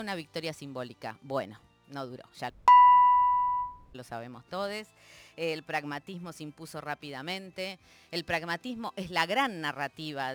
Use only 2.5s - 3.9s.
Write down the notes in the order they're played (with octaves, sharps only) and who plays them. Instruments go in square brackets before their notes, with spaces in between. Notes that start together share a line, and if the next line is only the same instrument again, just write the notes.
[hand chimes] B5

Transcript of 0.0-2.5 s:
una victoria simbólica. Bueno, no duró, ya